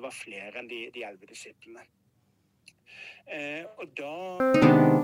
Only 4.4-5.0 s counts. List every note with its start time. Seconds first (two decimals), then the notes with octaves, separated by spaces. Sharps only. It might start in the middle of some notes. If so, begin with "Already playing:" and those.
Already playing: C4
4.54 D#4
4.61 C3 D#3 G#3 B3 D4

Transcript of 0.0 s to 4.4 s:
Det var flere enn de, de elleve disiplene. Eh, og da